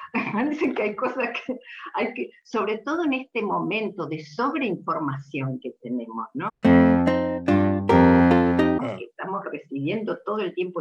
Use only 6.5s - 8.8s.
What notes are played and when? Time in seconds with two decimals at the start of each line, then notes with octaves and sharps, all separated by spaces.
6.65 F2 A3 C4
7.07 C4 D#4
7.48 G2 D4 F4
7.89 F2 G4 A#4
8.31 F4 A4
8.59 D#4 G4